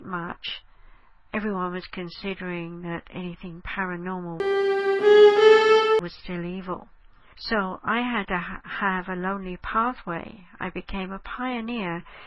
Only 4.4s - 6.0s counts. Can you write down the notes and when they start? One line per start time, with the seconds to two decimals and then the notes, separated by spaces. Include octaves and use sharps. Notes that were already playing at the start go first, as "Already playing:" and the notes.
Already playing: G4
5.02 G#4
5.39 A4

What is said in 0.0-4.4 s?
much. Everyone was considering that anything paranormal